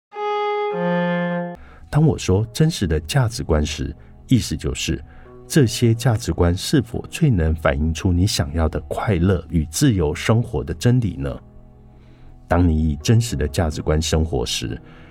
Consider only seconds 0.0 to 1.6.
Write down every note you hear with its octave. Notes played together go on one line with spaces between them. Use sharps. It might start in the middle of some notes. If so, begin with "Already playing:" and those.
G#4
F3